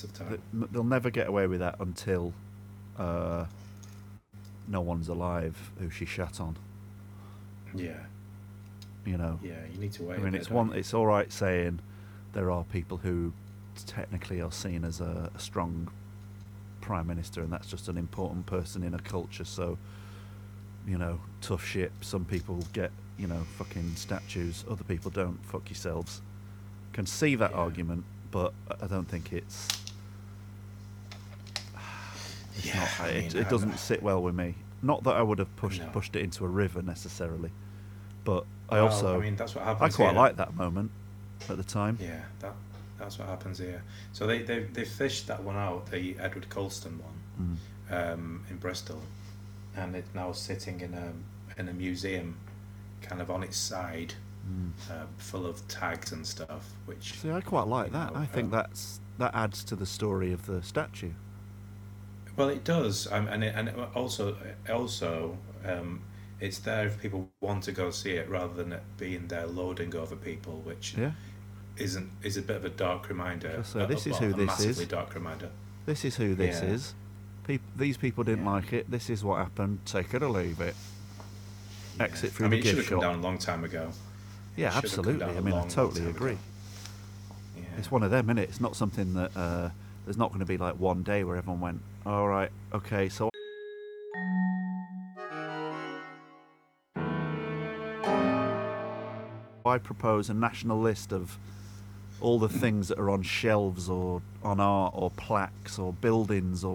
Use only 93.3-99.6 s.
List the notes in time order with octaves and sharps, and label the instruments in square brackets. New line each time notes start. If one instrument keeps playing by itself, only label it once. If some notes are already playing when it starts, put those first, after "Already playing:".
[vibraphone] G#4
F#3 A5
[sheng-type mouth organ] F#4 D#5 [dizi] G#4
[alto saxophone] D#3 [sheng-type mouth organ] F#5 D6 E6
[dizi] A#4 [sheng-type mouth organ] B5 F6
[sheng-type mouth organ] C#4 C6 E6 [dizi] F#4
[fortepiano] E2 [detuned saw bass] D#3 [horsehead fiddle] A3
[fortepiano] F2 G3 G#5 [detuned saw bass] A2 [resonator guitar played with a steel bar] A4 D#5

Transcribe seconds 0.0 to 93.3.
of time. they'll never get away with that until uh, no one's alive who she shat on. yeah, You know, yeah. You need to wait. I mean, it's one. It's all right saying there are people who technically are seen as a, a strong prime minister, and that's just an important person in a culture. So, you know, tough shit. Some people get you know fucking statues. Other people don't. Fuck yourselves. Can see that Yeah. argument, but I don't think it's. It's Yeah, not, I it, mean, it doesn't um, sit well with me. Not that I would have pushed No. pushed it into a river necessarily, but I Well, also I mean, that's what happens. I quite like that moment at the time. Yeah, that that's what happens here. So they they they fished that one out, the Edward Colston one, Mm. um, in Bristol, and it's now sitting in a in a museum, kind of on its side, Mm. uh, full of tags and stuff. Which See, I quite like that. know, I think um, that's that adds to the story of the statue. Well, it does, um, and it, and it also also um, it's there if people want to go see it, rather than it being there loading over people, which Yeah, isn't is a bit of a dark reminder. Say, uh, this is who this massively is. dark reminder. this is who this Yeah. is. Peop these people didn't Yeah. like it. This is what happened. Take it or leave it. Exit through I mean, the it should gift have come shop. down a long time ago. Yeah, absolutely. I mean, I totally agree. Yeah. It's one of them, innit? It's not something that uh, there's not going to be like one day where everyone went, all right, okay, so